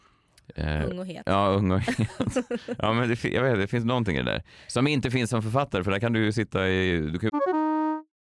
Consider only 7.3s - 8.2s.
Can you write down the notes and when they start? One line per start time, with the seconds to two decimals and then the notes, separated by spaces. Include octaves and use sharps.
7.33 D4
7.40 C#5
7.46 F#4
7.53 D#4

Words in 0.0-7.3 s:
eh, Ung och het. Ja, ung och ja, men det, jag vet, det finns någonting i det där. Som inte finns som författare, för där kan du ju sitta i, du kan ju